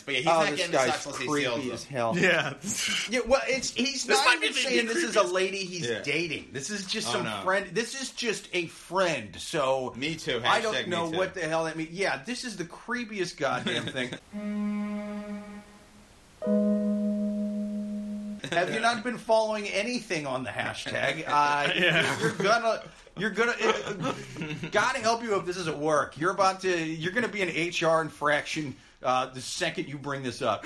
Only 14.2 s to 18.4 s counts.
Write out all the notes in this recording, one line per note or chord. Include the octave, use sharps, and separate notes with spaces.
G#3
G#3 B4 D#5